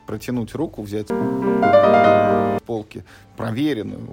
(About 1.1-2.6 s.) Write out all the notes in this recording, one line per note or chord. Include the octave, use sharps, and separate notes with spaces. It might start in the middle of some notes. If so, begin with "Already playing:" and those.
Already playing: G3 A#3
C3
G3
A#3
G#2 F5
D5
G3 A#3 D#5
F5
G#2 D#5
G3 A#3